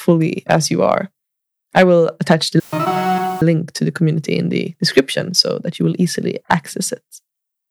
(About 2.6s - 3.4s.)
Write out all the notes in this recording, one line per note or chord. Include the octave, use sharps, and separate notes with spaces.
D#3
E4
F#3